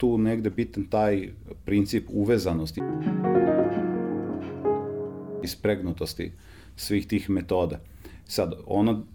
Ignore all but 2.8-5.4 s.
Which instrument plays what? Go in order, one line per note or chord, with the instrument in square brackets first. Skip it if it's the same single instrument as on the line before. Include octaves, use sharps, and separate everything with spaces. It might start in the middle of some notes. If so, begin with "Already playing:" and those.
Already playing: [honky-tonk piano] C#3 [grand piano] F#4
[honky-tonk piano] D#3
F#3
[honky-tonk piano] A#3 [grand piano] F#4
[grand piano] F4
[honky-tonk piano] C#4
[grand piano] D#4
[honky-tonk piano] G#2 [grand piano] F4
[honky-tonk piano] F#3
A#3
G#2
F#2
C#3
[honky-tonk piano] G#3 [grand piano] G#4